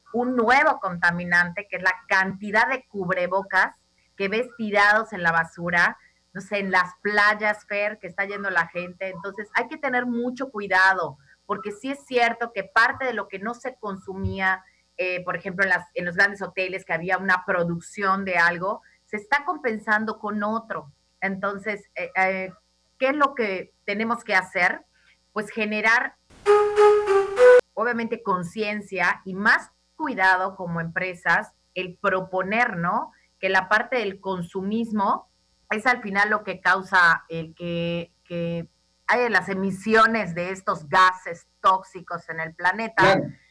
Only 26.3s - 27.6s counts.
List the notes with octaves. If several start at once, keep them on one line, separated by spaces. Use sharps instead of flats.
G#4
G#4
G4
B4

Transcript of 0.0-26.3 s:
un nuevo contaminante, que es la cantidad de cubrebocas que ves tirados en la basura, no sé, en las playas, Fer, que está yendo la gente. Entonces hay que tener mucho cuidado, porque sí es cierto que parte de lo que no se consumía, eh, por ejemplo, en, las, los grandes hoteles, que había una producción de algo, se está compensando con otro. Entonces, eh, eh, ¿qué es lo que tenemos que hacer? Pues generar,